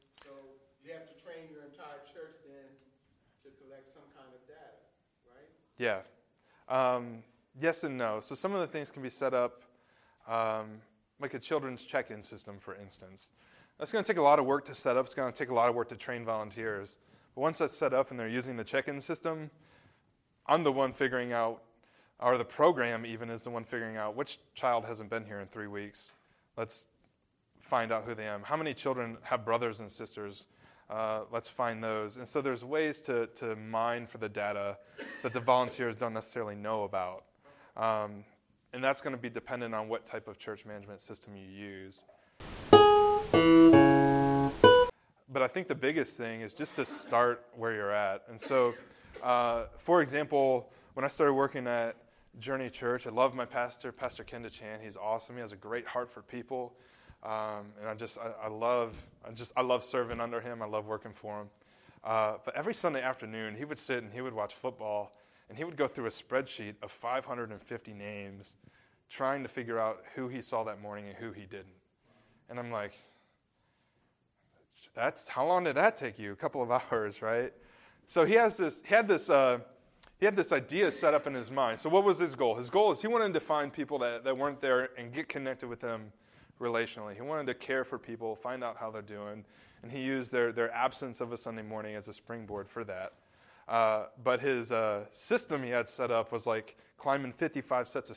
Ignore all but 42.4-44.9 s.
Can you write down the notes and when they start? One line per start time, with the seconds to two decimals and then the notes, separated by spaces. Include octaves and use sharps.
42.73 G#4
43.34 E3
43.73 C#3
44.64 B4